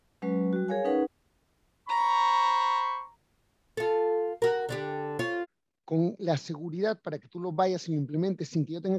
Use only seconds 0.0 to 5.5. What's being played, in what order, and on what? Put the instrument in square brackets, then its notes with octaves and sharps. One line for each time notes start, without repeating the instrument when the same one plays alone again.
[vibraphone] F#3 G#3 C#4 B4
G3 F#4
G#4 A#4 C#5 F5 G#5
C#4 D#4 G#4 B4 F#5
[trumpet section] C5 B5 C#6 [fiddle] A#5
[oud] F4 A4
F#4 A#4
D3 D4 G4
F4 C#5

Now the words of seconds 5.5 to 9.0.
con la seguridad para que tú lo vayas y lo implementes sin que yo tenga